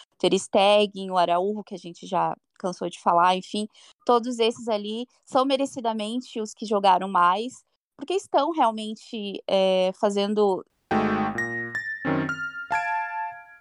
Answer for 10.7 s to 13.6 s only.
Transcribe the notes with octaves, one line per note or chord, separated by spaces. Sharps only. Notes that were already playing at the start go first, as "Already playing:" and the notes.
G#1 G#3 A3 D#4 F#4 G5
A#2 A#6
A6
F#2 D#3 C4 C#4
F6
F5 A5 G#6 D7